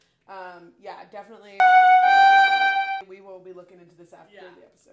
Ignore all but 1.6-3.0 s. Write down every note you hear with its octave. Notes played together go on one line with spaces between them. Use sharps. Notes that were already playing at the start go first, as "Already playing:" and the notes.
Already playing: F#5
G5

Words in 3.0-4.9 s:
We will be looking into this after Yeah, the episode.